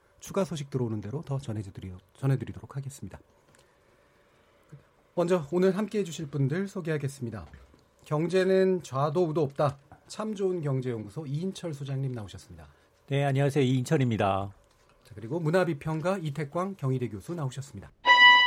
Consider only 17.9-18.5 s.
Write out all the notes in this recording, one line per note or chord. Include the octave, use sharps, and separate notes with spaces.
B5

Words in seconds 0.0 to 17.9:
추가 소식 들어오는 대로 더 전해드리, 전해드리도록 하겠습니다. 먼저 오늘 함께 해주실 분들 소개하겠습니다. 경제는 좌도 우도 없다. 참 좋은 경제연구소 이인철 소장님 나오셨습니다. 네, 안녕하세요. 이인철입니다. 자, 그리고 문화비평가 이태광 경희대 교수 나오셨습니다.